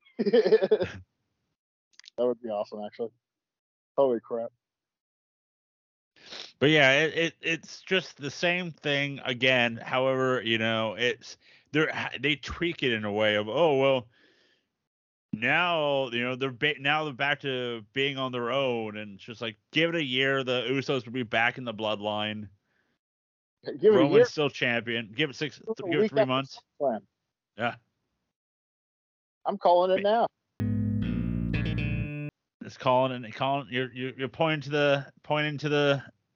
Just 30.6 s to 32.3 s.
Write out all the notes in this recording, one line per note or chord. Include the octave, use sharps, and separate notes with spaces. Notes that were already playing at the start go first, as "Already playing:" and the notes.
Already playing: A#1 G#2 G#3 B3
A#1 G#2
A#1 G#2 D3
D#3
D3